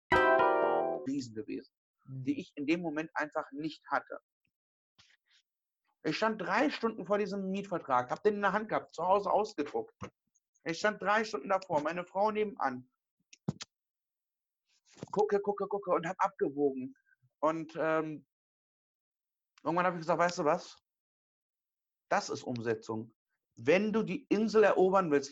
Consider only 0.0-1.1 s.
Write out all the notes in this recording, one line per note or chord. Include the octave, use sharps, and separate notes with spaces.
D#4 E4 F#4 G4 C5 E5 G5 B5
A#4 B4 D5
E2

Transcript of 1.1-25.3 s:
Riesen gewesen, mhm. die ich in dem Moment einfach nicht hatte. Ich stand drei Stunden vor diesem Mietvertrag, habe den in der Hand gehabt, zu Hause ausgedruckt. Ich stand drei Stunden davor, meine Frau nebenan. Gucke, gucke, gucke und habe abgewogen. Und ähm, irgendwann habe ich gesagt, weißt du was? Das ist Umsetzung. Wenn du die Insel erobern willst,